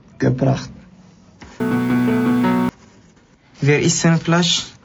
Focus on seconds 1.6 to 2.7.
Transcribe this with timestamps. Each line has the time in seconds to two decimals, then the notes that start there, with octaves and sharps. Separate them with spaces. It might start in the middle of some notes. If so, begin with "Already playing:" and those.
Already playing: B2 F#3 A3
1.71 B2
1.90 B2
2.07 A3
2.26 B2
2.44 F#3